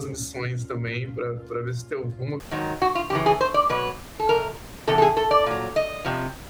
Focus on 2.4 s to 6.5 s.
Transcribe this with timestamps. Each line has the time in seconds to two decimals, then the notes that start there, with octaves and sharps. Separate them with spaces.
2.51 G#2 D#3 F#3
2.82 F#4
2.95 F4
3.10 F#2 C#3 E3 G4
3.26 G#4
3.41 C5
3.54 D5
3.69 B2 F#3 B4
4.19 A4
4.29 F2 C3 A#4
4.88 E2 C3 A4
4.98 A4
5.02 G#4
5.17 A4
5.31 D5
5.46 A#2 F#3
5.76 D#5
6.05 F2 C3 F3